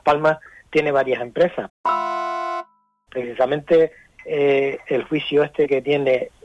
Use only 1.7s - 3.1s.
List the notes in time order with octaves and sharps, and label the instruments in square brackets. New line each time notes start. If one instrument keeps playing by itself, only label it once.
[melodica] F4 E5 F#5 [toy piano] B5 E6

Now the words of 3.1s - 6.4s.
Precisamente eh, el juicio este que tiene,